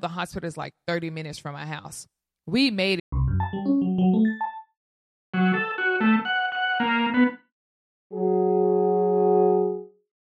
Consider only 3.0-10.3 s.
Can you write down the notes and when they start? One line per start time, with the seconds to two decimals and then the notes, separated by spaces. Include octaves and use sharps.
3.12 C2
3.28 F#2
3.40 A5
3.53 G3
3.65 C#4
3.81 F#3
3.98 F#3
4.13 A3
4.25 A6
4.41 A5
5.34 F#3
5.54 A4
5.78 F#4
6.01 A3
6.25 F#5
6.52 F#5
6.80 A#3
7.14 B3
8.13 F#3 F#4 G#4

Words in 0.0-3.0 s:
the hospital is like 30 minutes from my house. We made